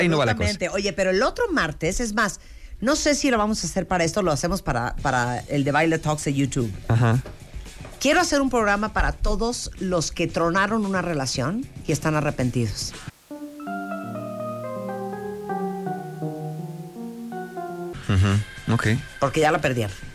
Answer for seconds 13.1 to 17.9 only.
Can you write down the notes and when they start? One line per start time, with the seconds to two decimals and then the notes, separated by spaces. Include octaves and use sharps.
13.31 D4
13.60 E6
13.67 G3 F5 F6
13.91 E5 E6
14.03 A#2
14.15 D#5 D#6
14.40 A#2 D#5 D#6
14.64 C5 C6
14.76 G3
14.89 G4 G5
15.13 D#2 G#4 G#5
15.49 F#3 G4 G5
15.86 D#3 F#4 F#5
16.22 D#3
16.59 F3
16.96 A#3
17.32 F3 F#4 F#5
17.57 F4 F5
17.69 F3